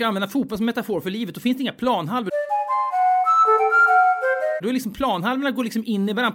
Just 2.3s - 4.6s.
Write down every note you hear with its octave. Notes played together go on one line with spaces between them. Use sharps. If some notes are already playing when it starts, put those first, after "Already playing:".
D5
G#5
C6
F#5
E6
A4
G5
F6
F#5
C5
D#5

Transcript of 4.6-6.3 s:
Då är liksom planhalvorna går liksom in i varandra.